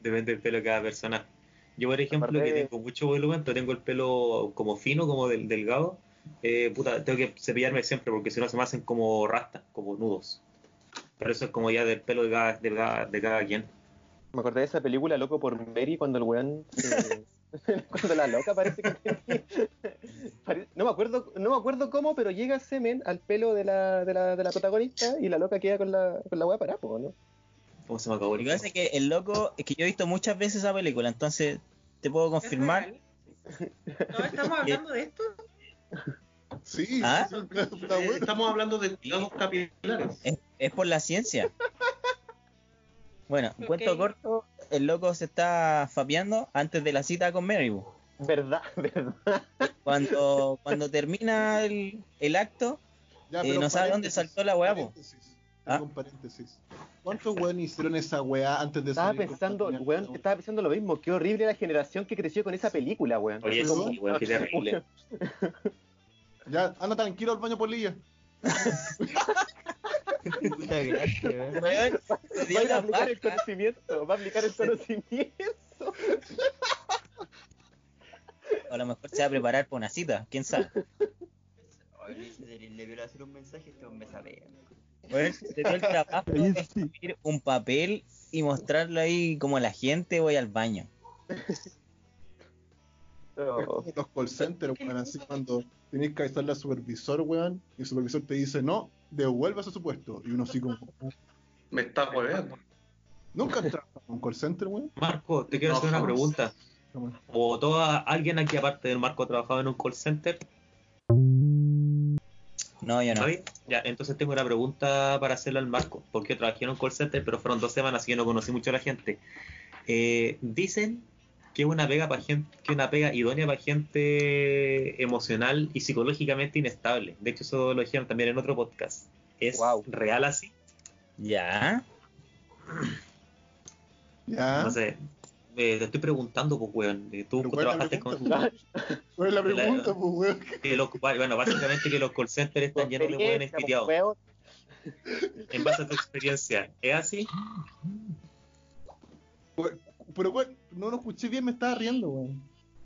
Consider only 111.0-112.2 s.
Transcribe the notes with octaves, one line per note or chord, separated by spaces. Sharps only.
A#2
C3
D3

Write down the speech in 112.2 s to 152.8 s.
No, yo no. ¿Nadie? Ya, entonces tengo una pregunta para hacerle al Marco, porque trabajé en un call center, pero fueron dos semanas y yo no conocí mucho a la gente. Eh, dicen que es una pega para gente, que es una pega idónea para gente emocional y psicológicamente inestable. De hecho, eso lo dijeron también en otro podcast. ¿Es Wow. real así? Ya. Ya, No sé. Eh, te estoy preguntando, pues, weón. Tú Pero ¿cuál es la trabajaste con. ¿cuál es la pregunta, pues, weón? que los- bueno, básicamente que los call centers están llenos de weones Experiencia, piteados. En base a tu experiencia, ¿es así? Pero, weón, no lo escuché bien, me estaba riendo, weón.